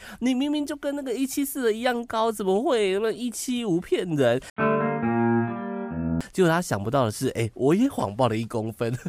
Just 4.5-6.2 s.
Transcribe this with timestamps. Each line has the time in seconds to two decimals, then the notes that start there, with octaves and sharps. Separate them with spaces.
4.58 D3 G3 A3
4.80 A#3
5.03 A#2 A#3
5.47 G3
5.91 E2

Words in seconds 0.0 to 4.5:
你明明就跟那个一七四的一样高，怎么会那么一七五骗人？